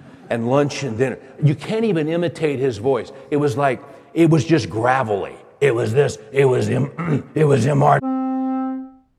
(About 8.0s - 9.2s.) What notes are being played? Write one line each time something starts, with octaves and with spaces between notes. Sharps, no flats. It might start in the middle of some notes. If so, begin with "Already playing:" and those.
C4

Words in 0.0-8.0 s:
and lunch and dinner. You can't even imitate his voice. It was like, it was just gravelly. It was this, it was him, it was M.R.